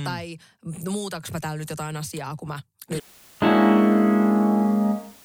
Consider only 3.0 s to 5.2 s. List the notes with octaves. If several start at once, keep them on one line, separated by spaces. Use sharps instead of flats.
G#3 A#3 C#4 D4 E4 F#4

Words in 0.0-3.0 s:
tai muutaks mä täällä nyt jotain asiaa, kun mä Kyllä.